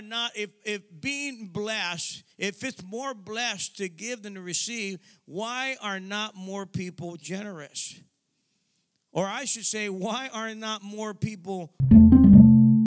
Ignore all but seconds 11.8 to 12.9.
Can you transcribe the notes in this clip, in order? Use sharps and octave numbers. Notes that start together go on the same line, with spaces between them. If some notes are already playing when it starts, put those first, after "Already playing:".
Already playing: C3
E2 A3
C4
G3
C3 A3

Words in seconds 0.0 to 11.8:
not if if being blessed, if it's more blessed to give than to receive, why are not more people generous? Or I should say, why are not more people